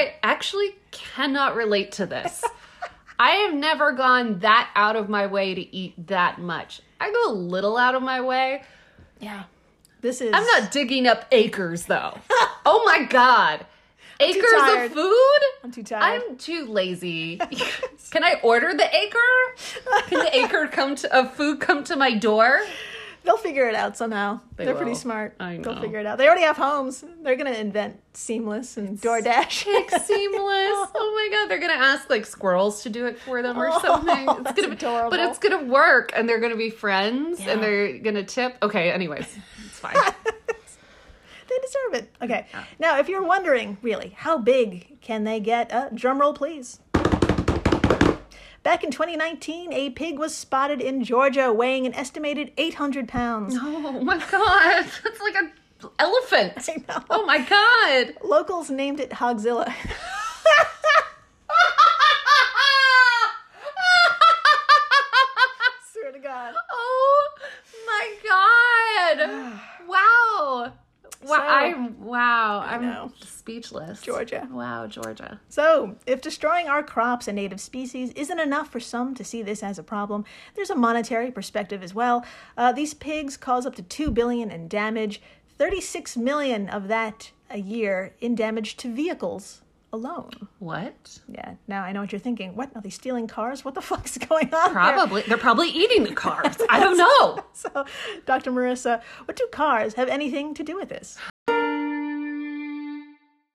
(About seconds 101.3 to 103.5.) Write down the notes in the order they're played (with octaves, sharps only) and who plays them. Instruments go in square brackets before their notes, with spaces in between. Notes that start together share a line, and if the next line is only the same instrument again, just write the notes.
[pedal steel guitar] D4 [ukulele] A#4